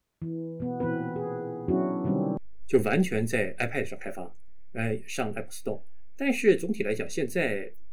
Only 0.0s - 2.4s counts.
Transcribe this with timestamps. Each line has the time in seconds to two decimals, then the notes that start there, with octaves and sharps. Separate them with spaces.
0.22 E3
0.60 B2 B3
0.80 A#2 E3 B3 C4 B4
1.16 G#4
1.68 F#3 B3 C#4 D4 E4 F#4
2.04 C3 D#3 G3 C4 C#4